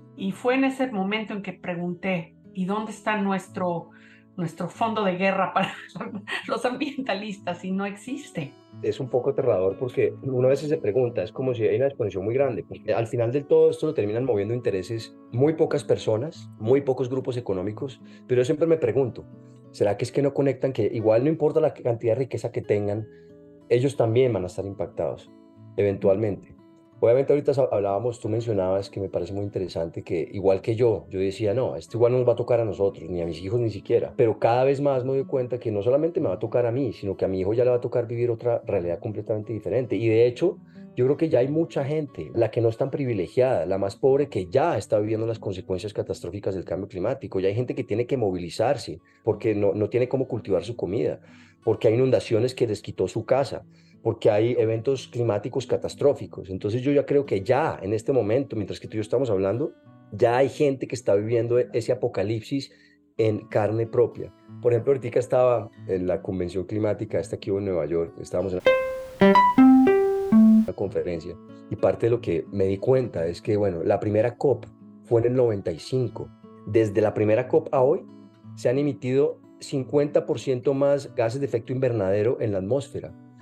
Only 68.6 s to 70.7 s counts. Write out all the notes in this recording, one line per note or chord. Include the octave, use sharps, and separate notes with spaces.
C5
G3
B5
C4
G4
A3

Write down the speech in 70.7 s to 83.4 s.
una conferencia y parte de lo que me di cuenta es que, bueno, la primera COP fue en el 95. Desde la primera COP a hoy se han emitido 50% más gases de efecto invernadero en la atmósfera.